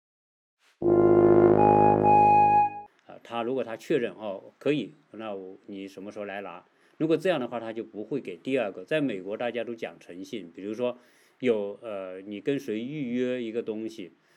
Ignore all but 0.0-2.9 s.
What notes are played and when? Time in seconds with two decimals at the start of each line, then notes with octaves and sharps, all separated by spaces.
0.82 G#1 F4
1.56 G#5
2.02 G#5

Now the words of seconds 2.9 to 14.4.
啊，他如果他确认哦可以，那我你什么时候来拿？如果这样的话，他就不会给第二个。在美国，大家都讲诚信，比如说有呃，你跟谁预约一个东西。